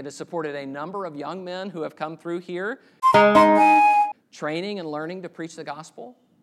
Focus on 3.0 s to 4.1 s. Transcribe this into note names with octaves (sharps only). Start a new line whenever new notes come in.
C6
G#3 A#5
D#4 C6
G#5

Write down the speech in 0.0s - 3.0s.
It has supported a number of young men who have come through here